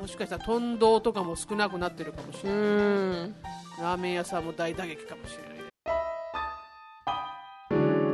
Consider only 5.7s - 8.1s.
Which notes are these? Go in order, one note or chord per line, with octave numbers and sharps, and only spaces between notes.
D#5 E5 B5
A5 D#6 A6
G5 B5 D#6 G7
D3 E3 F#3 G#3 C#4 D4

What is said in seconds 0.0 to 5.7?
もしかしたら豚丼とかも少なくなってるかもしうれない、ん。ラーメン屋さんも大打撃かもしれない